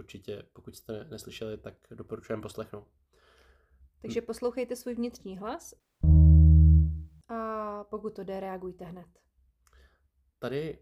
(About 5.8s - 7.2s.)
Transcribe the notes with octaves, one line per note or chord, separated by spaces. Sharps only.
D#2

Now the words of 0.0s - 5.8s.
určitě, pokud jste neslyšeli, tak doporučujeme poslechnout. Takže poslouchejte svůj vnitřní hlas